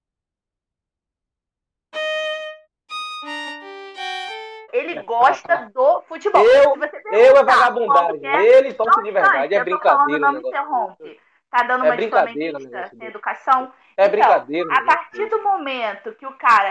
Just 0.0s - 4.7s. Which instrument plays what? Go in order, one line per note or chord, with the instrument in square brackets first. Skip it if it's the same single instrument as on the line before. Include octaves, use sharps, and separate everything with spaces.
[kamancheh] D#5
[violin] D#6
D4 A#5
G4
F#4 G5
A4